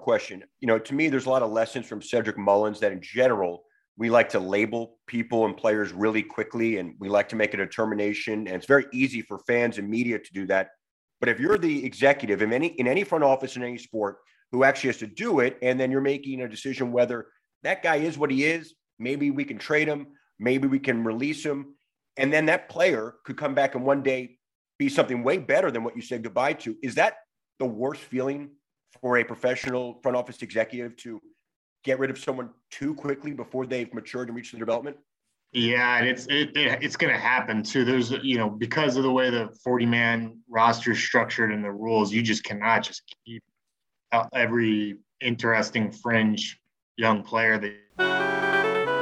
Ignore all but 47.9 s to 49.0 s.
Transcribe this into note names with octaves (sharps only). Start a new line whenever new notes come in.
C#3 F#3 C#4 E4 F#4
G4
G4
G4
A4
A4
C#3 G3 B3 E4 B4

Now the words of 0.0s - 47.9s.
question. You know, to me, there's a lot of lessons from Cedric Mullins that in general, we like to label people and players really quickly and we like to make a determination. And it's very easy for fans and media to do that. But if you're the executive in any in any front office in any sport who actually has to do it, and then you're making a decision whether that guy is what he is, maybe we can trade him, maybe we can release him. And then that player could come back and one day be something way better than what you said goodbye to. Is that the worst feeling for a professional front office executive to get rid of someone too quickly before they've matured and reached the development? Yeah, and it's it, it it's going to happen too. There's you know because of the way the 40 man roster is structured and the rules, you just cannot just keep every interesting fringe young player that